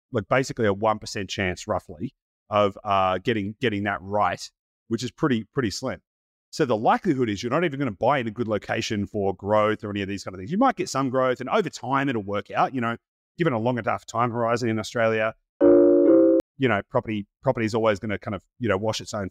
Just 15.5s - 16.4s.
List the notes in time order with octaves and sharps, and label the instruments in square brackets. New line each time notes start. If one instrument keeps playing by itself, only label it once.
[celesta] D4 F4 A#4 C#5
E4 G4 C5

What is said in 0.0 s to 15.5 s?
like basically a one percent chance roughly of uh, getting getting that right, which is pretty pretty slim. So the likelihood is you're not even going to buy in a good location for growth or any of these kind of things. You might get some growth, and over time it'll work out. You know, given a long enough time horizon in Australia,